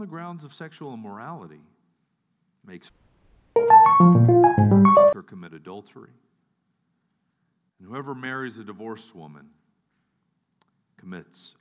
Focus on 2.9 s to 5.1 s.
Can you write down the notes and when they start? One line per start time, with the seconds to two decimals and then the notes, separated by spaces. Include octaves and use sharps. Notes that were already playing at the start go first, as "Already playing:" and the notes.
3.56 A#4
3.70 A5
3.86 C#6
4.00 F3
4.15 A#2
4.29 F4
4.44 G#5
4.58 G#2
4.71 G3
4.85 C#6
4.97 D5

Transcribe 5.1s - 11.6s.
her commit adultery. And whoever marries a divorced woman commits